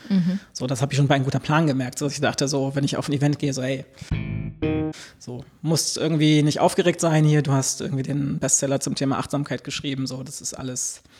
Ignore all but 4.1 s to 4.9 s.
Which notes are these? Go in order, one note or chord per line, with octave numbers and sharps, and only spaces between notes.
G#1 A2 C3
F2 B2 D#3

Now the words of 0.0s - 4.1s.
Mhm. So, das habe ich schon bei einem guter Plan gemerkt. So, ich dachte so, wenn ich auf ein Event gehe, so, ey,